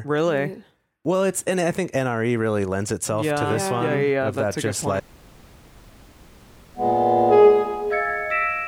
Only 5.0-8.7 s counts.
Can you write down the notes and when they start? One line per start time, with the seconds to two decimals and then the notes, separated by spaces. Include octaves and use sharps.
6.77 A#2 G#3 B3
7.29 G#4
7.90 D#5 F5 E6 G#6 A6 C#7
8.30 E6 A#6 B6 D7 E7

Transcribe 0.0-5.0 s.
Really? Well, it's and I think NRE really lends itself to this Yeah. one. Yeah, yeah, yeah, of that's that a good just point.